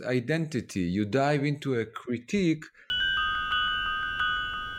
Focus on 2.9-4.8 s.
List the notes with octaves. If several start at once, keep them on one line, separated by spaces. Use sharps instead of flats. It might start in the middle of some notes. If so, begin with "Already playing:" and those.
Already playing: F#6 F#7
G6
D#6
F#6
D#6 F#6 F#7
F#6
D#6
F#6
D#6 F#6 F#7
F#6
D#6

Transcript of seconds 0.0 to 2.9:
identity. You dive into a critique